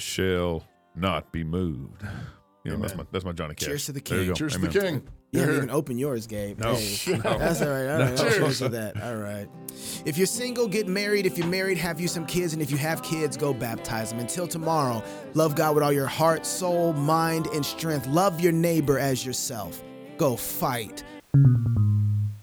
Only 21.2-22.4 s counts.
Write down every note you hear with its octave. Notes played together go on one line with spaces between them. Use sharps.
C#3
B2
A#2
A#2
G#2